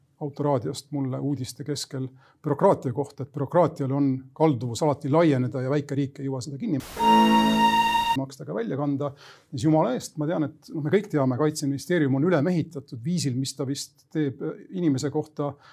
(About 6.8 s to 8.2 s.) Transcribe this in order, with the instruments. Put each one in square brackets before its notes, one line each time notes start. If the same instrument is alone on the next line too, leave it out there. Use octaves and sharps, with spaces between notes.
[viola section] E3 A3 C#4 A#5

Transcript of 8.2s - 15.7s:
maksta ega välja kanda. siis jumala eest, ma tean, et noh, me kõik teame, kaitseministeerium on üle mehitatud viisil, mis ta vist teeb inimese kohta